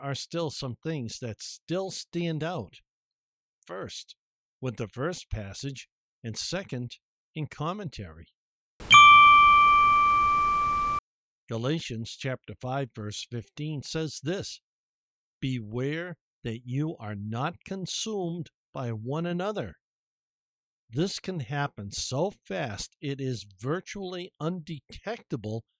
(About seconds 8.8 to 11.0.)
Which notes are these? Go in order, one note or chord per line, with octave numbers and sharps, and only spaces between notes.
D6 D7 G7